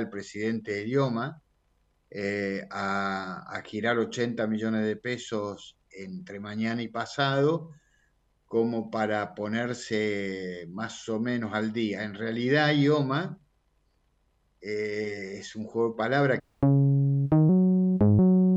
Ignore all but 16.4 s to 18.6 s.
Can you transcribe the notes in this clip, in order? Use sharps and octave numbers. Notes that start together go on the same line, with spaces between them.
C#3
D#3
F#3
G#2
F#3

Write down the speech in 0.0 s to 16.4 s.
el presidente de idioma, eh, a, girar 80 millones de pesos entre mañana y pasado, como para ponerse más o menos al día. En realidad, IOMA eh, es un juego de palabras